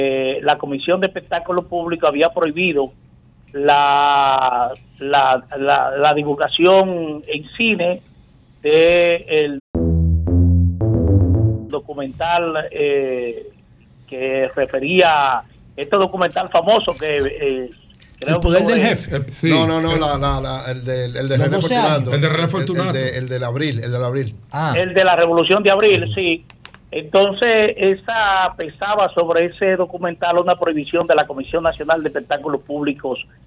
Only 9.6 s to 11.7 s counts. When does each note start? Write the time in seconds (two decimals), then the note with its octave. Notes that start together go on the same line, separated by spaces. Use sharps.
9.75 E2
10.27 F2
10.81 A2
10.94 E2
11.08 G2
11.21 F2
11.35 A2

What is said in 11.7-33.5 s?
documental eh, que refería este documental famoso que eh, creo que sobre- No, no, no, la, la, la- el de, el de René 12 Fortunato. El de René El- Fortunato. El, de- el del abril, el del abril. el de la Revolución de Abril, sí. Entonces, esa pesaba sobre ese documental una prohibición de la Comisión Nacional de Espectáculos Públicos